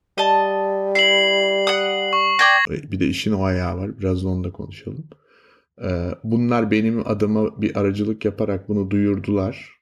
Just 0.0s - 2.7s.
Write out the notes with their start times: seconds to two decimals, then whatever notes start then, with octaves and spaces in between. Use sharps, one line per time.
0.18 G3 D#5 A5
0.95 E4 C7 F#7
1.67 F#5 D#6
2.13 C#6
2.39 D5 G5 D6 G#6 A#6